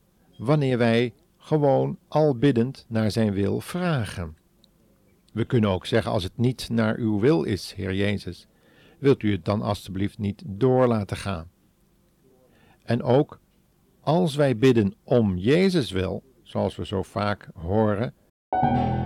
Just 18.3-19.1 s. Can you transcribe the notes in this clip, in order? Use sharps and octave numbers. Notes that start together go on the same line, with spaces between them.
F#5
E1 G5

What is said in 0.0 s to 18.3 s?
wanneer wij gewoon al biddend naar Zijn wil vragen. We kunnen ook zeggen als het niet naar uw wil is, Heer Jezus, wilt u het dan alstublieft niet door laten gaan. En ook als wij bidden om Jezus wil, zoals we zo vaak horen